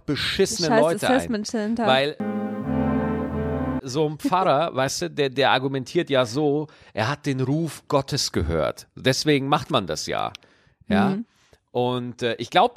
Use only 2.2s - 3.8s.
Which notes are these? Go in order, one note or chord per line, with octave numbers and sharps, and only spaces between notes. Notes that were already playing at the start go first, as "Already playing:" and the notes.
Already playing: A2 G#3 C4
E2 D3 A3 C4
E2 D3 A3 C4